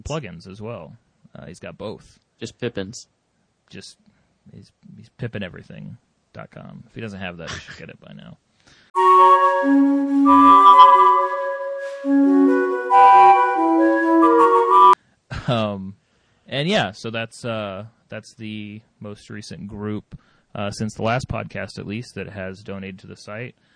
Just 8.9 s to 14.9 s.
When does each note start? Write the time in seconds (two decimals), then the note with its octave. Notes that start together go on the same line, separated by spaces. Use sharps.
8.95 F#4 A#5 C#6
9.17 C#5
9.39 C#5
9.61 C#4
9.84 C#4
10.05 C#4
10.26 C#5 B5 D6
10.48 G4
10.71 C#5
10.93 F#4
11.15 C#5
11.36 C#5
11.58 C#5
11.81 C#5
12.02 C#4
12.24 F#4
12.45 B4
12.68 B4
12.89 B4 G5 B5
13.11 F#4
13.34 B4
13.55 E4
13.77 C#5
13.99 E4
14.21 A#4 B5 D6
14.38 A#5 C#6
14.43 F#4
14.54 A#5 C#6
14.65 F#4
14.70 B5 D6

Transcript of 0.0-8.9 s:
plugins as well. Uh, he's got both. Just Pippin's. Just he's he's pippineverything.com. If he doesn't have that, he should get it by now.